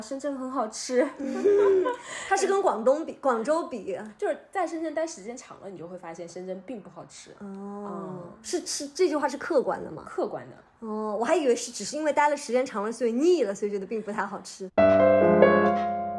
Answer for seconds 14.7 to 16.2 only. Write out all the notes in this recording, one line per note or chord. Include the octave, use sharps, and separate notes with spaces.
G2 E5
C5
F3 G#3
C#5
F5